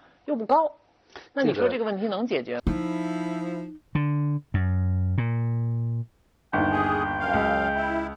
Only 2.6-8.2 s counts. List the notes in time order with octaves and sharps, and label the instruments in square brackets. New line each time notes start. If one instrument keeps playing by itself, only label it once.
[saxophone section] F3 E4 [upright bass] D#4
[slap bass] D3
F#2
A#2
[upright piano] G1 D#2 [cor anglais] G5
[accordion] G#4
F#2 F5
[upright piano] C#2
[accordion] E4